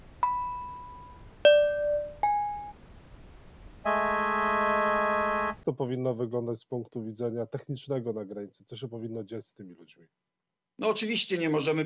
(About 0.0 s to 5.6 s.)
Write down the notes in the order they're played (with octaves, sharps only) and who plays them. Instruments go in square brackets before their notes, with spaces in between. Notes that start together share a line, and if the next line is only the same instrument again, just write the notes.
[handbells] B5
D5
G#5
[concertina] G#3 A3 D#5 E5 G#5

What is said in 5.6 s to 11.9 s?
to powinno wyglądać z punktu widzenia technicznego na granicy? Co się powinno dziać z tymi ludźmi? No oczywiście nie możemy